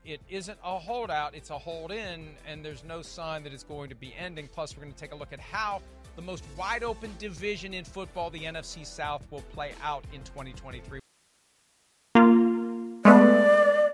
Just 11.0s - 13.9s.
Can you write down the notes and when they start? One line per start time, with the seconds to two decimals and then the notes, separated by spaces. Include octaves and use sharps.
12.15 A#3 F4
13.05 G#3 A3 B3 D5